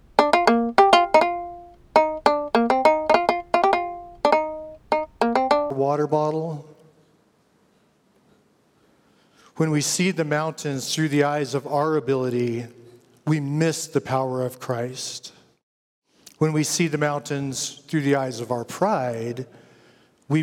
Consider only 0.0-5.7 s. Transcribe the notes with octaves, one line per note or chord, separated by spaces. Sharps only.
D4
F4
A#3
G4
F4
D#4
F4
D#4
D4
A#3
C4
D#4
D#4
F4
F4
F4
G4
F4
D4
D#4
D#4
A#3
C4
D4